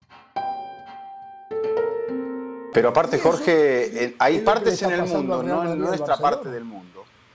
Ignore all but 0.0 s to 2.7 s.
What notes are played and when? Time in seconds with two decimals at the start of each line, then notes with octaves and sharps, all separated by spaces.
0.36 G5
1.51 A4
1.64 A4
1.77 A#4
2.08 C4